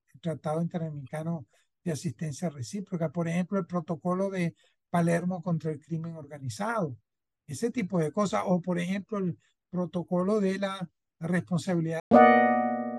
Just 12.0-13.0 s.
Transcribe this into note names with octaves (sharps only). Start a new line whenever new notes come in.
A#3 B3 D5 D#5 F#5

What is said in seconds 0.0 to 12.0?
el Tratado Interamericano de Asistencia Recíproca, por ejemplo, el protocolo de Palermo contra el crimen organizado, ese tipo de cosas, o por ejemplo, el protocolo de la responsabilidad